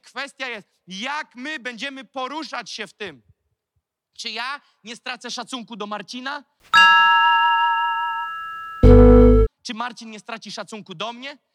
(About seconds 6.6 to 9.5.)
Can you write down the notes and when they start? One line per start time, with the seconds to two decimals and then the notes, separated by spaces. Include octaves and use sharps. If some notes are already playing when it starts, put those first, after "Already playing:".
6.74 A#5 E6 G#6 F7
8.83 G#1 B3 A4